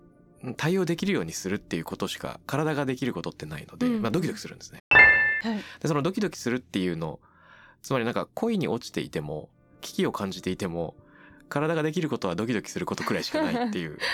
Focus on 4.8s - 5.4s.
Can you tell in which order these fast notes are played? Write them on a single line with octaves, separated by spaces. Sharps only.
E7 A6 C7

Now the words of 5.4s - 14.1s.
はいで、そのドキドキするっていうの、つまりなんか恋に落ちていても、危機を感じていても、体ができることはドキドキすることくらいしかないっていう、